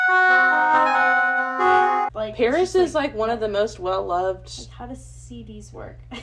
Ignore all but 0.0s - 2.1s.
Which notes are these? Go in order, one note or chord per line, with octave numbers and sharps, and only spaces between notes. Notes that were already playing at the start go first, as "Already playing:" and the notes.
Already playing: F#5
F#4
C4
D#4
C4
G#5
C4 F#5
C4
C4
F#4 G#4
C4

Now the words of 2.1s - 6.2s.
Like, Paris is like one of the most well loved. Like, how does CDs work?